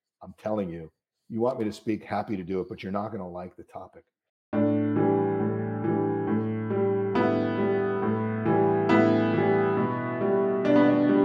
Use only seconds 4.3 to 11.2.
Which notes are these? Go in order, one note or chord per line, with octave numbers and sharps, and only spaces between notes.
A2 D4
E3 G3
A2
E3 G3
A2
G3
A2 B3 E4
G3
A2
E3 G3
A2 B3 E4
E3 G3
B2
G3
B2 D4
B3
D4
G3